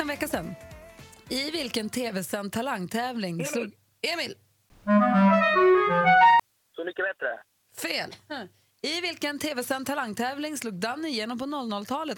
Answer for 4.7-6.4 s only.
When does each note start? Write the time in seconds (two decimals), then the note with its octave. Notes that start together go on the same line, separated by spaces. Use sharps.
4.87 G#3
4.99 B3
5.13 G3
5.30 E5
5.41 D#5
5.55 F#4
5.74 G#4
5.88 F3
6.05 F#5
6.21 A#5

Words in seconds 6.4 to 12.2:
Så mycket bättre. Fel! I vilken tv-sänd talangtävling slog Danny igenom på 00-talet,